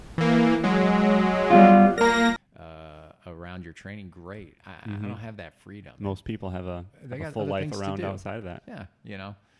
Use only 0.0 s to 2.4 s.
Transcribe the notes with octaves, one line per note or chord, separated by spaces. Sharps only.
E3 A#3
F#3 G#3
G3 B3 F4
A#3 A#4 A#5 A#6